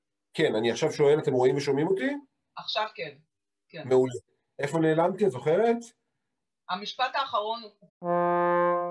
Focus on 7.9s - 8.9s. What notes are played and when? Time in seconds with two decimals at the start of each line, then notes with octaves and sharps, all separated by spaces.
8.04 F3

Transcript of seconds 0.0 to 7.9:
כן, אני עכשיו שואל, אתם רואים ושומעים אותי? עכשיו כן, כן. מעולה. איפה נעלמתי, את זוכרת? המשפט האחרון הוא לא...